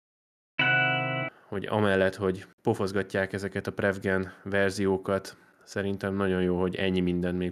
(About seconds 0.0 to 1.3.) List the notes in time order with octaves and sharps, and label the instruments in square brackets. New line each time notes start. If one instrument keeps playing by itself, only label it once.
[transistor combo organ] C3 D#3 C4 [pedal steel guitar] E4 F#5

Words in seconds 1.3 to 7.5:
hogy amellett, hogy pofozgatják ezeket a Prevgen verziókat, Szerintem nagyon jó, hogy ennyi minden még